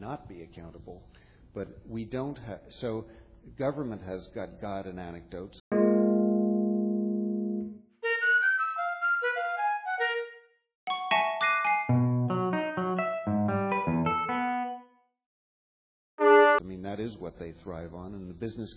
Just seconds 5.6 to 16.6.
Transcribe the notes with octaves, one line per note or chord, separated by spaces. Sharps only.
G#3 A#3 F4
A#4
F#6
G6
E6
F5
F6
B4
F5
G#5
F#5
A#4
F#5 C#6
E5 G#5 A5 C#6 A#6 C#7
D6 F#6 A#6 C7 D#7
G#5 C7
B2
F#3
D#4
F#3
E5
G#2
G3
B4
E2
A4
B3
D4 G#4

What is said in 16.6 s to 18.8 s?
I mean, that is what they thrive on, and the business